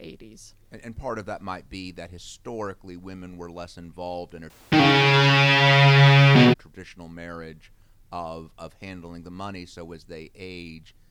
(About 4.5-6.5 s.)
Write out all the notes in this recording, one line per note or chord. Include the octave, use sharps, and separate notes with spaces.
D#3
C#3
B2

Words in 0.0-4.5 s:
80s. And, and part of that might be that historically women were less involved in a